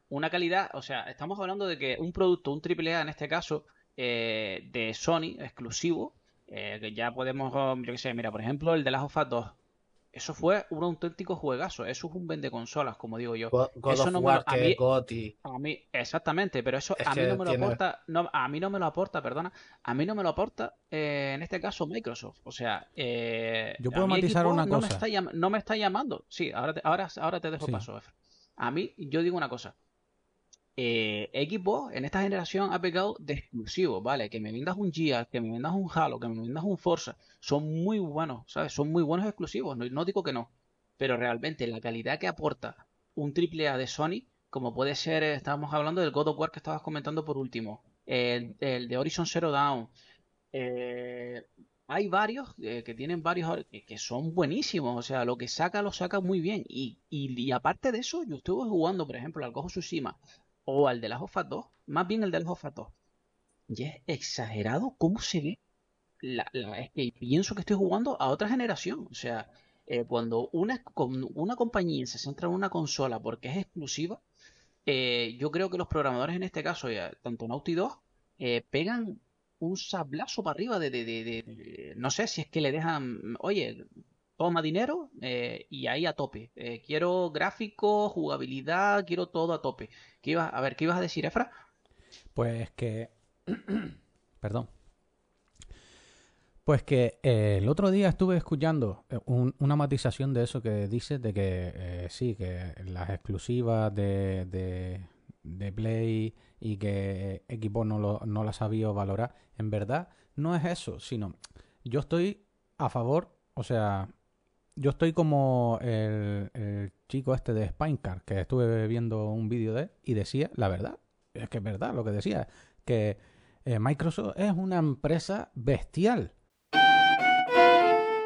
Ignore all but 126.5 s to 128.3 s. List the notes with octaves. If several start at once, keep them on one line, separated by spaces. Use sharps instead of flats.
G5
F#5
F4 B4
A4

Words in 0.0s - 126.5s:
una calidad, o sea, estamos hablando de que un producto, un AAA en este caso, eh, de Sony, exclusivo, eh, que ya podemos, yo qué sé, mira, por ejemplo, el de Last of Us 2. Eso fue un auténtico juegazo. Eso es un vende consolas, como digo yo. God Eso of no me lo- a mí-. A mí, exactamente, pero eso Es a mí no me lo tiene- aporta, no, a mí no me lo aporta, perdona, a mí no me lo aporta, eh, en este caso Microsoft. O sea, eh, Yo puedo matizar una no me cosa. está no me está llamando. Sí, ahora te, ahora, ahora te dejo Sí. paso, Efra. A mí, yo digo una cosa. Eh, Xbox en esta generación ha pegado de exclusivo, ¿vale? Que me vendas un Gears, que me vendas un Halo, que me vendas un Forza, son muy buenos, ¿sabes? Son muy buenos exclusivos, no, no digo que no, pero realmente la calidad que aporta un AAA de Sony, como puede ser, eh, estábamos hablando del God of War que estabas comentando por último, el, de Horizon Zero Dawn, eh, hay varios eh, que tienen varios que, son buenísimos, o sea, lo que saca lo saca muy bien. Y, y, aparte de eso, yo estuve jugando, por ejemplo, al of Tsushima o al de las of Us 2, más bien el de las of Us 2. Y es exagerado cómo se ve. La, la- es que pienso que estoy jugando a otra generación. O sea, eh, cuando una, una compañía se centra en una consola porque es exclusiva, eh, yo creo que los programadores en este caso, ya, tanto Naughty Dog, eh, pegan un sablazo para arriba de- de- de- de- no sé si es que le dejan, oye, toma dinero eh, y ahí a tope. Eh, quiero gráficos, jugabilidad, quiero todo a tope. ¿Qué ibas, a ver, ¿qué ibas a decir, Efra? Pues que. Perdón. Pues que eh, el otro día estuve escuchando un- una matización de eso que dices de que sí, que las exclusivas de, de, de Play y que Equipo no, lo, no las sabía valorar. En verdad, no es eso, sino yo estoy a favor, o sea, yo estoy como el, el chico este de Spinecar, que estuve viendo un vídeo de él y decía la verdad. Es que es verdad lo que decía, que eh, Microsoft es una empresa bestial,